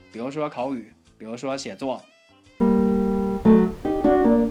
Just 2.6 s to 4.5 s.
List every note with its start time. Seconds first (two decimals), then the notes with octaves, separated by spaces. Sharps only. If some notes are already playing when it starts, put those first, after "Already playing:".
Already playing: G3 A#3
3.45 F#3 A3
3.85 D#4 G4
4.04 D4 F#4
4.24 A#3 D4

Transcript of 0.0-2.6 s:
比如说口语，比如说写作。